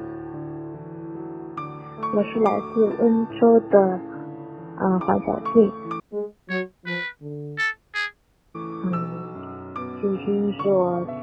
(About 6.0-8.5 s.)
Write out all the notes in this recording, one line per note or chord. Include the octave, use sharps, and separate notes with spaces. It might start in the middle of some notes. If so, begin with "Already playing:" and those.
G#3
F#3 C#5
F3 B4
D3
A4
G#4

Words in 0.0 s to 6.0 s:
我是来自温州的，嗯，黄小静，